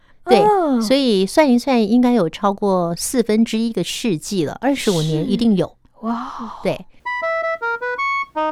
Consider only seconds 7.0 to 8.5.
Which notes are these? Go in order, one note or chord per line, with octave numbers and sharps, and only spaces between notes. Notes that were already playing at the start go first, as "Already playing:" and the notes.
B5
E5
E5
A#4
B4
C#6
D#4